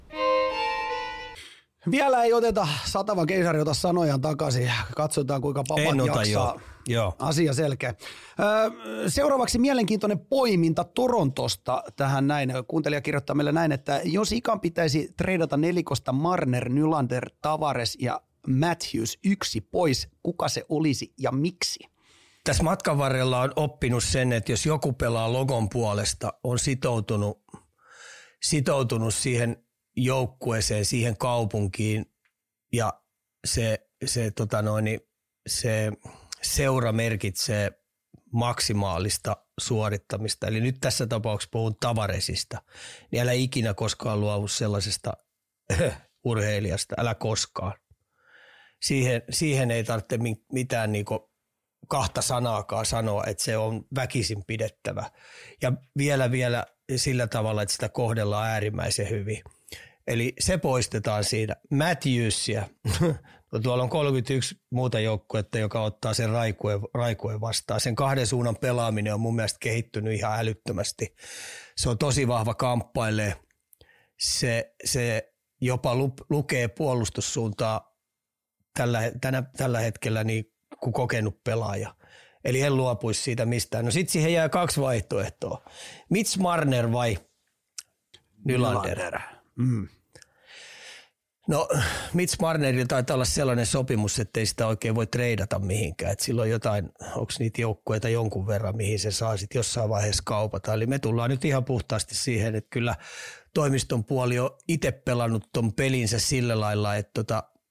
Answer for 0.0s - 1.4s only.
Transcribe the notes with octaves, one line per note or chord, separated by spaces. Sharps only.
D#4 C5
A#4 A5
B4